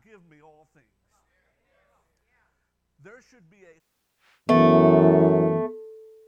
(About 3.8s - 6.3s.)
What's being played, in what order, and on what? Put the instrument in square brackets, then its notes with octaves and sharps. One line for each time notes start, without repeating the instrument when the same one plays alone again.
[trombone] F#2 [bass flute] E3 [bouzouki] A3 [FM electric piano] B3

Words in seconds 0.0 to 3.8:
give me all things? There should be a